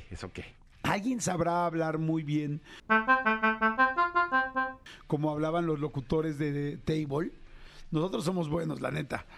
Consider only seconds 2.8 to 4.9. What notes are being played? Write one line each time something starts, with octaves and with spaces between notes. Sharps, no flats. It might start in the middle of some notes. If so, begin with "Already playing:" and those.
A3
C4
A3
A3
A3
C4
F4
F4
C4
C4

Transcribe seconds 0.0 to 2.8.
¿Eso qué? ¿Alguien sabrá hablar muy bien